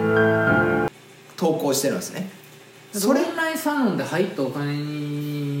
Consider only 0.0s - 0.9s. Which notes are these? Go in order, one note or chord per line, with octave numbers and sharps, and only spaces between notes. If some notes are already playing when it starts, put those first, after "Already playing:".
Already playing: A2 E3 A3 F6
G6
D2 D3 F3 F6